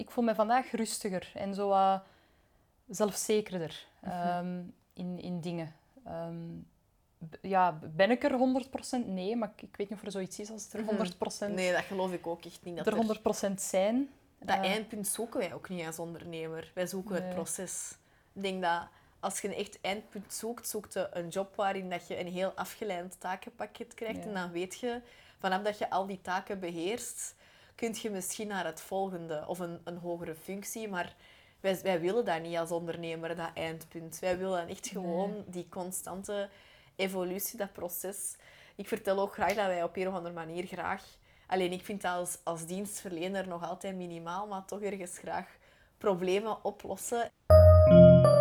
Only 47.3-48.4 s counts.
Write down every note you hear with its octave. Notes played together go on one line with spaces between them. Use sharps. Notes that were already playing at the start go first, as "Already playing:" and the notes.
F2 D#5
C3 F3
D5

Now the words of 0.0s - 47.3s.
Ik voel me vandaag rustiger en zo wat zelfzekerder ehm, in, in dingen. Ehm, ja, ben ik er 100%? Nee, maar ik, weet niet of er zoiets is als het er 100%, Nee, dat geloof ik ook echt niet. Dat, er er- 100% zijn. dat Eh, eindpunt zoeken wij ook niet als ondernemer. Wij zoeken het proces. Ik denk dat als je een echt eindpunt zoekt, zoekt je een job waarin dat je een heel afgeleid takenpakket krijgt. Ja. En dan weet je, vanaf dat je al die taken beheerst, kun je misschien naar het volgende of een, een hogere functie. Maar wij, wij willen dat niet als ondernemer, dat eindpunt. Wij willen echt gewoon die constante evolutie, dat proces. Ik vertel ook graag dat wij op een of andere manier graag... Alleen ik vind dat als, als dienstverlener nog altijd minimaal, maar toch ergens graag problemen oplossen.